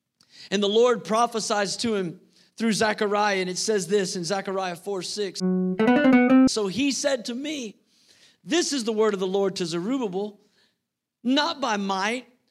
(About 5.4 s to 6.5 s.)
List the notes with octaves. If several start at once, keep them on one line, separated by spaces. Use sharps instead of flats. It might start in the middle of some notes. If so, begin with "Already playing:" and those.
Already playing: F#3
A3
B3
D4
C4
B3
C4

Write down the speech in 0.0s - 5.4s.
And the Lord prophesies to him through Zechariah, and it says this in Zechariah 4 6.